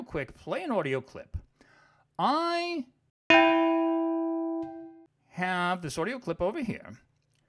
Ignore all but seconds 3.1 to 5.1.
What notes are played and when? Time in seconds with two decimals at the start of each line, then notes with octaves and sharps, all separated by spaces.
3.30 E4 G5